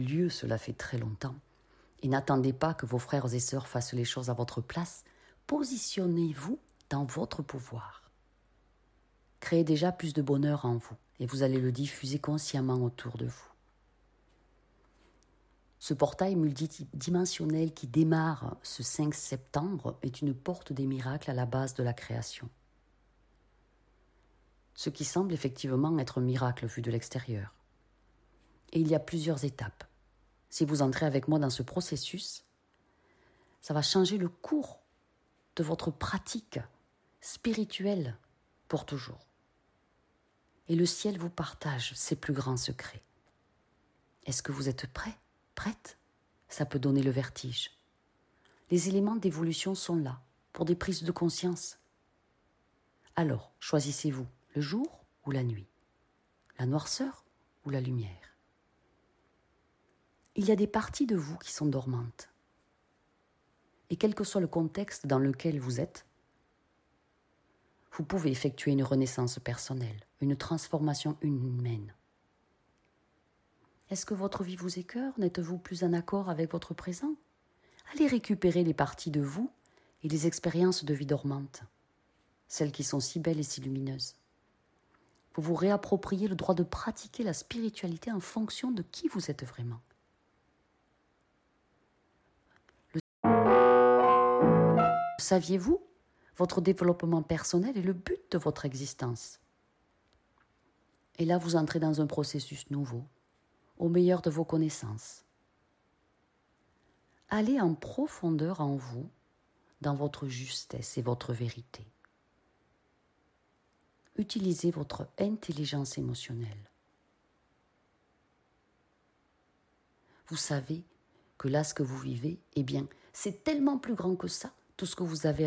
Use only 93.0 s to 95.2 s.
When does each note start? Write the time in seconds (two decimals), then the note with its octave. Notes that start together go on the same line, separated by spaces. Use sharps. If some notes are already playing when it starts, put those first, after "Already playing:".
93.24 A2 A#3
93.45 B2 G4
93.99 B2 F#5 C6
94.39 A2 E3 C#4
94.77 F5 E6